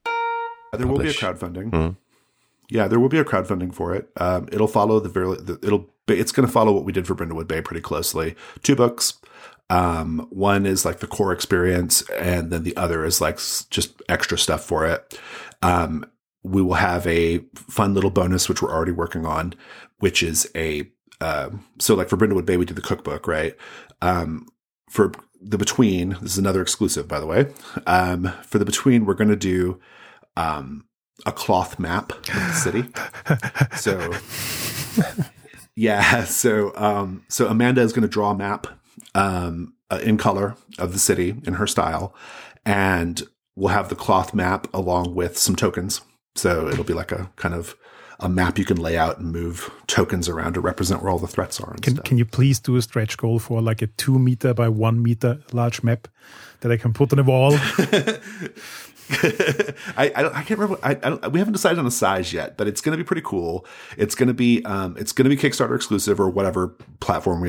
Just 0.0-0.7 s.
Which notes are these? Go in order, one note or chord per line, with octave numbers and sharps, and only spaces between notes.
A#4